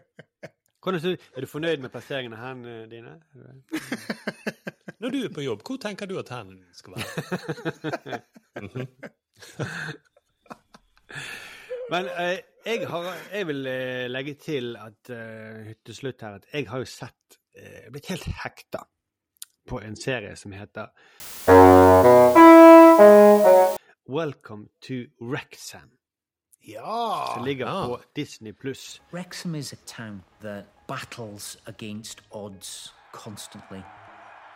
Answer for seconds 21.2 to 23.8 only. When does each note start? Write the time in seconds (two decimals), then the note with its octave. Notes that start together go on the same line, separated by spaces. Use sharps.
21.48 F#2
22.03 B2
22.36 E4
22.99 G#3
23.45 F#3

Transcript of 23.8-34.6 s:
Welcome to Wrexham. Ja! Som ligger på Disney pluss. Wrexham is a town that battles against odds constantly.